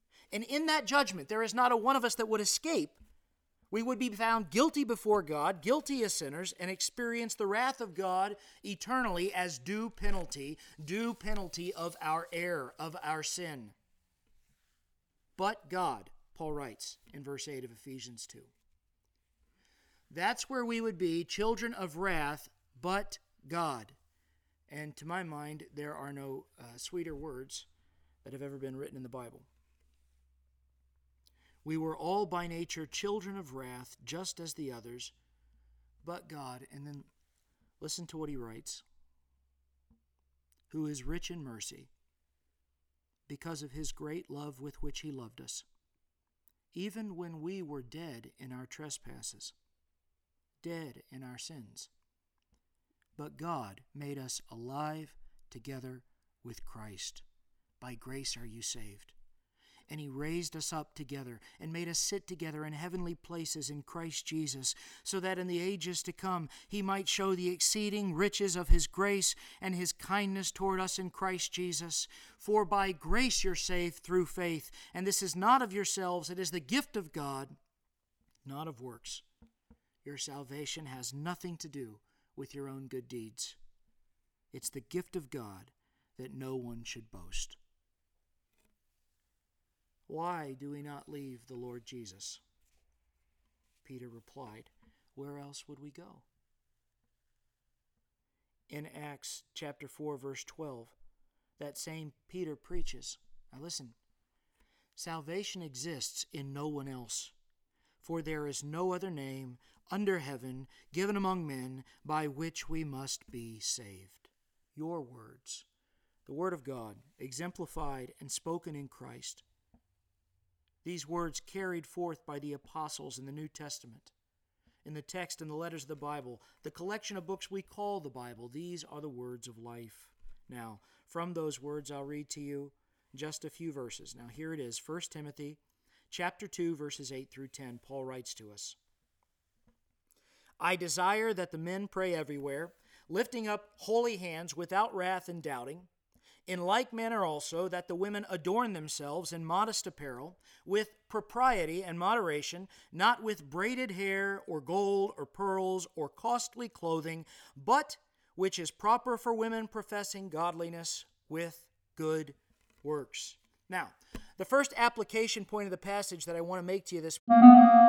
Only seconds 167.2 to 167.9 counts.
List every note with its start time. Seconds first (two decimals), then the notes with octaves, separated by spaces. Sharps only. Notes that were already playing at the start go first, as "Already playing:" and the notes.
167.29 A#3
167.41 B3
167.55 A#3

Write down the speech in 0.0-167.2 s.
And in that judgment there is not a one of us that would escape. We would be found guilty before God, guilty as sinners, and experience the wrath of God eternally as due penalty, due penalty of our error, of our sin but God, Paul writes in verse 8 of Ephesians 2. That's where we would be, children of wrath, but God. And to my mind, there are no uh, sweeter words that have ever been written in the Bible. We were all by nature children of wrath, just as the others, but God. And then listen to what he writes who is rich in mercy because of his great love with which he loved us, even when we were dead in our trespasses, dead in our sins. But God made us alive together with Christ. By grace are you saved and he raised us up together and made us sit together in heavenly places in Christ Jesus, so that in the ages to come he might show the exceeding riches of his grace and his kindness toward us in Christ Jesus. For by grace you're saved through faith, and this is not of yourselves, it is the gift of God, not of works. Your salvation has nothing to do with your own good deeds. It's the gift of God that no one should boast. Why do we not leave the Lord Jesus? Peter replied, Where else would we go? In Acts chapter 4, verse 12, that same Peter preaches. Now listen salvation exists in no one else, for there is no other name under heaven given among men by which we must be saved. Your words, the Word of God, exemplified and spoken in Christ these words carried forth by the apostles in the New Testament. In the text and the letters of the Bible, the collection of books we call the Bible, these are the words of life. Now, from those words, I'll read to you just a few verses. Now, here it is 1 Timothy chapter 2, verses 8 through 10. Paul writes to us I desire that the men pray everywhere, lifting up holy hands without wrath and doubting. In like manner also, that the women adorn themselves in modest apparel, with propriety and moderation, not with braided hair, or gold, or pearls, or costly clothing, but which is proper for women professing godliness with good works. Now, the first application point of the passage that I want to make to you this